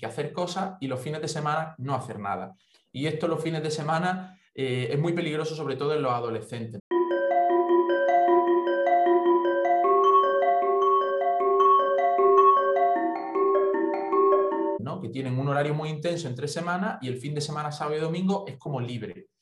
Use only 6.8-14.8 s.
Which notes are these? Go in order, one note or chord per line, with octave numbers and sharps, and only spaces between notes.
F4
C#5
F5
F4
F4
C#5
F5
F4
F4
C#5
F5
F4
F4
C#5
F5
G4
C#6
C#5
F5
G4
C#6
C#5
F5
G4
C#6
C#5
F5
G4
C#6
C#5
F5
E4
G5
G4
D5
E4
G5
G4
D5
E4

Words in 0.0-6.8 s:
que hacer cosas y los fines de semana no hacer nada. Y esto los fines de semana eh, es muy peligroso, sobre todo en los adolescentes,